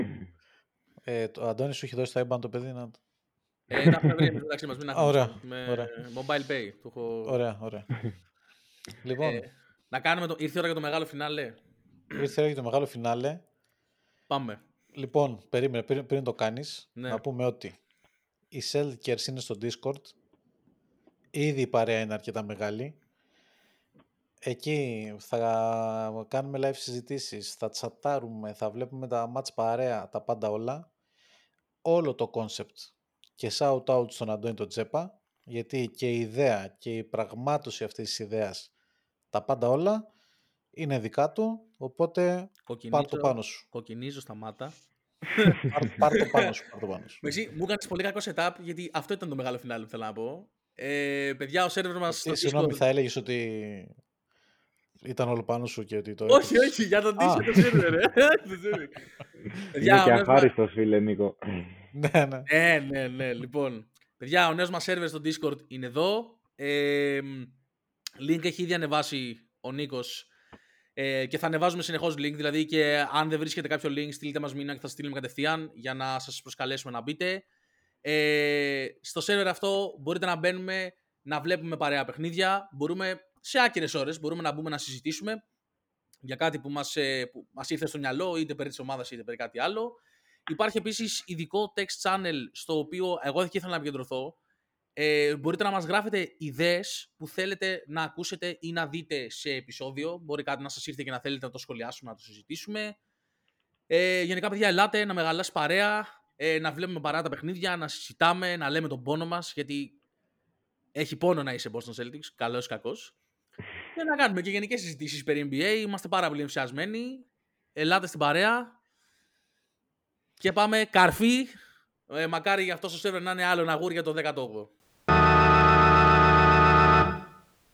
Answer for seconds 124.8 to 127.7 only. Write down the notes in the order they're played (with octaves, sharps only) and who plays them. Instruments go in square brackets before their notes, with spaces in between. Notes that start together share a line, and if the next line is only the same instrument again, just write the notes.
[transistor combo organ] D#2 F#3 A4 E5 D#6